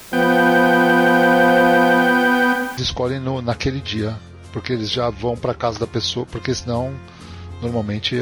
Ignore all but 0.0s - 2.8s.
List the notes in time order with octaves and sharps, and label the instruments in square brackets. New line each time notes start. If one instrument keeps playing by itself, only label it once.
[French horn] F3 [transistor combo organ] B3 G5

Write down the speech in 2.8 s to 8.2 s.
escolhem no, naquele dia, porque eles já vão para casa da pessoa, porque senão normalmente